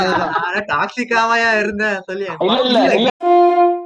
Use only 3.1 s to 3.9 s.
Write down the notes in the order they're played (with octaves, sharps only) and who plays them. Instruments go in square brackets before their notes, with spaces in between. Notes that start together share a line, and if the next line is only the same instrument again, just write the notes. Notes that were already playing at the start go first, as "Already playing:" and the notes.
[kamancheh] F4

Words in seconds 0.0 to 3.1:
அதுதான் டாக்ஸிக்காவையா இருந்தேன்? சொல்லி. இல்ல இல்ல இல்ல இல்ல.